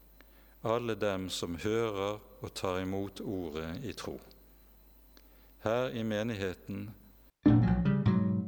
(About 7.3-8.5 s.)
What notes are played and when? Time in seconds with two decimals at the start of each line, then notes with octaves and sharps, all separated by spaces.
7.46 F1 A#2 A3 D4
7.63 B1 F3 F#3
7.85 C#3 G3
8.05 G#2 B2 F#3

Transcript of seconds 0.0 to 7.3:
alle dem som hører og tar imot ordet i tro. Her i menigheten,